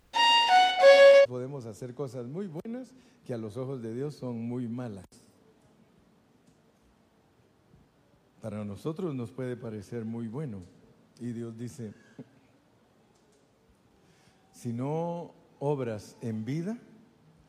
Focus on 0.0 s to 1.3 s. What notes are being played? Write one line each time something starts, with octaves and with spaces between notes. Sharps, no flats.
A#5
F#5
C#5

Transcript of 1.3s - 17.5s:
podemos hacer cosas muy buenas que a los ojos de Dios son muy malas. Para nosotros nos puede parecer muy bueno. Y Dios dice, si no obras en vida,